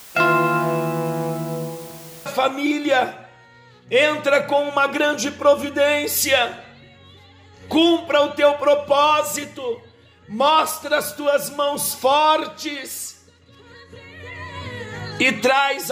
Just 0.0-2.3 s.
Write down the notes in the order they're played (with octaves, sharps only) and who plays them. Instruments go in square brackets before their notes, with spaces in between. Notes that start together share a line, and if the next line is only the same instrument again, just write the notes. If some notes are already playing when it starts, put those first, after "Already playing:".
[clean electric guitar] D#2 E5 [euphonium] E3 [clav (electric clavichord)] F4 F5